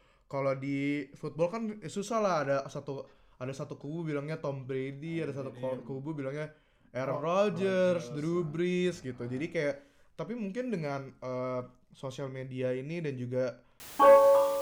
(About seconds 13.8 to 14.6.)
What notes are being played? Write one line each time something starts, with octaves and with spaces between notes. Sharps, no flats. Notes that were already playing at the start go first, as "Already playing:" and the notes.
D4 A4 C#5 A5 C#6
B5 D6